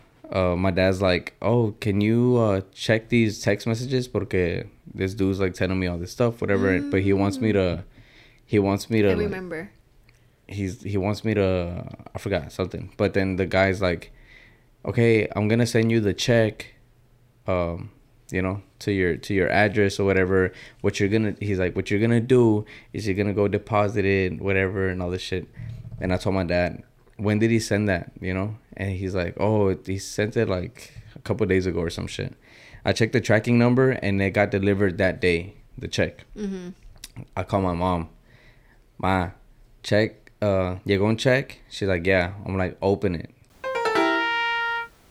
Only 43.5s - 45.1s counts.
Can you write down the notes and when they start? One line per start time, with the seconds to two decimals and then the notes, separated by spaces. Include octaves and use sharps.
43.64 C5
43.75 A#4
43.85 A4
43.95 E4 G4 A#4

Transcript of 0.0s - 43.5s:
uh, my dad's like, "Oh, can you uh, check these text messages? Porque this dude's like telling me all this stuff, whatever. But he wants me to, he wants me to. I like, remember. he's he wants me to. I forgot something. But then the guy's like, "Okay, I'm gonna send you the check, um, you know, to your to your address or whatever. What you're gonna, he's like, what you're gonna do is you're gonna go deposit it, whatever, and all this shit." And I told my dad, when did he send that? You know? And he's like, oh, he sent it like a couple days ago or some shit. I checked the tracking number and it got delivered that day, the check. Mm-hmm. I call my mom. Ma, check, uh, llegó un check? She's like, yeah. I'm like, open it.